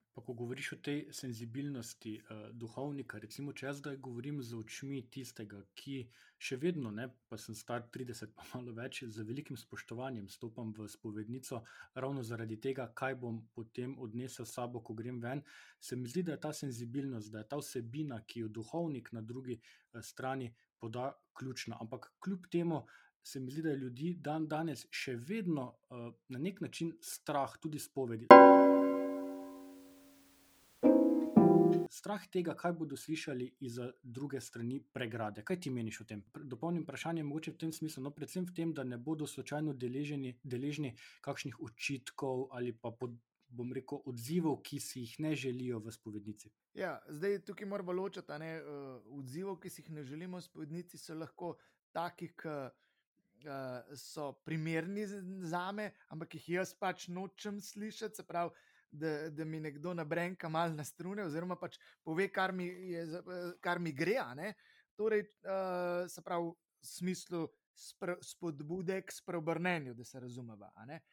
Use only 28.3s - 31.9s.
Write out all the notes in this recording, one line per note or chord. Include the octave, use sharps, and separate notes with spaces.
C#4 F#4 B4 D5 G5 B5
B3 C#4 D#4 E4 C5
E3 F3 G3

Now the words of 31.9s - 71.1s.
Strah tega, kaj bodo slišali iz druge strani pregrade. Kaj ti meniš o tem? Dopolnim vprašanje, mogoče v tem smislu, no, predvsem v tem, da ne bodo slučajno deleženi, deležni kakšnih očitkov ali pa pod. Bom rekel, odzivov, ki si jih ne želijo v spovednici. Ja, zdaj tukaj moramo ločiti. Uh, odzivov, ki si jih ne želimo v spovednici, so lahko taki, ki uh, so primerni za me, ampak jih jaz pač nočem slišati. Se pravi, da, da mi nekdo nabrenka mal na strune, oziroma pač pove, kar mi, je, kar mi gre. Torej, uh, se pravi, v smislu spodbude k spreobrnenju, da se razumeva.